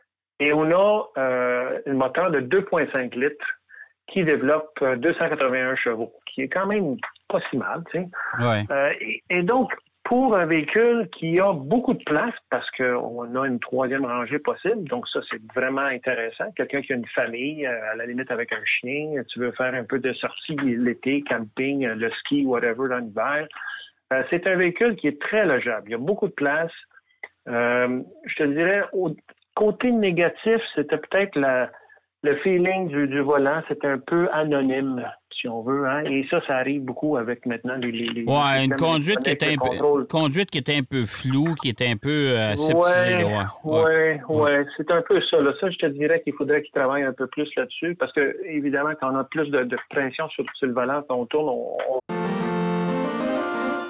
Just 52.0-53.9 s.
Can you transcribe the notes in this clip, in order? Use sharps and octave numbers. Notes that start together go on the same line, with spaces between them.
F3 A3
G3 A#3
F3 A3
A3 C4
A#3 D4
C4 D#4
G4
D4 F4
A#3
C4
D4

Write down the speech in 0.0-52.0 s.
Et on a un moteur de 2,5 litres qui développe 281 euh, chevaux, qui est quand même pas si mal, tu sais. Euh, et, donc, pour un véhicule qui a beaucoup de place, parce qu'on a une troisième rangée possible, donc ça, c'est vraiment intéressant. Quelqu'un qui a une famille, euh, à la limite avec un chien, tu veux faire un peu de sortie l'été, camping, le ski, whatever, dans l'hiver. c'est un véhicule qui est très logeable. Il y a beaucoup de place. je te dirais, au côté négatif, c'était peut-être le feeling du, volant, c'est un peu anonyme, si on veut. Hein? Et ça, ça arrive beaucoup avec maintenant les. les, ouais, une conduite qui, était un peu, conduite qui était un peu floue, qui était un peu euh, ouais, ouais, ouais, C'est un peu ça. Là. Ça, je te dirais qu'il faudrait qu'il travaille un peu plus là-dessus parce que, évidemment, quand on a plus de, de pression sur, sur, le volant, quand on tourne, on,